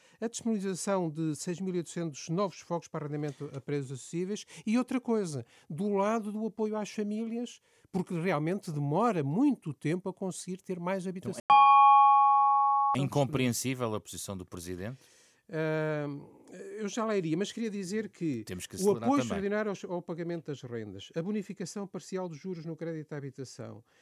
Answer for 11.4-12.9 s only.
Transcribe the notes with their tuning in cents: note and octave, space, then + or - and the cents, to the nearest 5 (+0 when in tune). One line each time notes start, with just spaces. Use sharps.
G#5 +0 C#6 +0